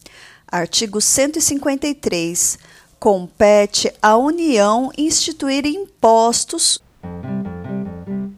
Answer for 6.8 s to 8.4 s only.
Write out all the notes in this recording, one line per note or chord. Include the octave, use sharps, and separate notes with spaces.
F2
C3 G3
F2
C3 G3
F2
C3 G3